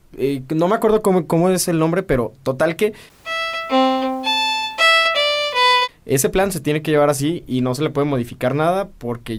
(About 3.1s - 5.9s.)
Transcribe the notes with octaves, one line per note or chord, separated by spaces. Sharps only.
E5
C4
A5
E5
D5
B4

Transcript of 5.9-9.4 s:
ese plan se tiene que llevar así y no se le puede modificar nada porque